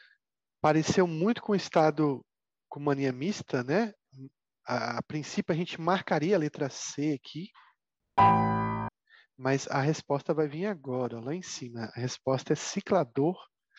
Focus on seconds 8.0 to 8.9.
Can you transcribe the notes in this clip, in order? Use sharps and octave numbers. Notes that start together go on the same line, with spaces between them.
A1 G5 B5